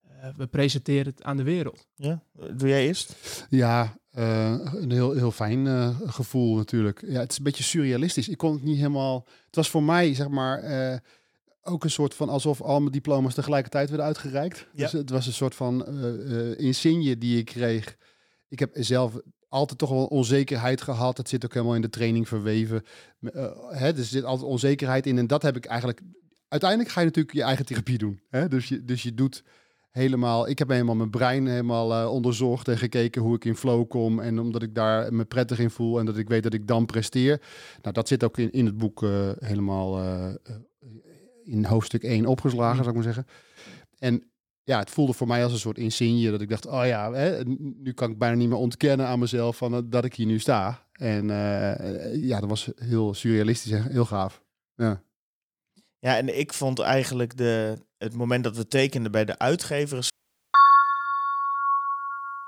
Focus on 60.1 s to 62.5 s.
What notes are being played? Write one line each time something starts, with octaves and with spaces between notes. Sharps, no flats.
C#6 F6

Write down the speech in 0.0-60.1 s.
we presenteren het aan de wereld. Ja, doe jij eerst? Ja, uh, een heel, heel fijn uh, gevoel natuurlijk. Ja, het is een beetje surrealistisch. Ik kon het niet helemaal. Het was voor mij, zeg maar, uh, ook een soort van alsof al mijn diploma's tegelijkertijd werden uitgereikt. Ja. Dus het was een soort van insigne die ik kreeg. Ik heb zelf altijd toch wel onzekerheid gehad. Het zit ook helemaal in de training verweven. hè, er zit altijd onzekerheid in. En dat heb ik eigenlijk. Uiteindelijk ga je natuurlijk je eigen therapie doen. Hè? Dus, je, dus je doet helemaal. Ik heb helemaal mijn brein helemaal uh, onderzocht en gekeken hoe ik in flow kom. En omdat ik daar me prettig in voel en dat ik weet dat ik dan presteer. Nou, dat zit ook in, in het boek uh, helemaal uh, in hoofdstuk 1 opgeslagen, zou ik maar zeggen. En ja, het voelde voor mij als een soort insigne dat ik dacht, oh ja, hè, nu kan ik bijna niet meer ontkennen aan mezelf van dat ik hier nu sta. En ja, dat was heel surrealistisch en heel gaaf. Ja. Ja, en ik vond eigenlijk de, het moment dat we tekenden bij de uitgever is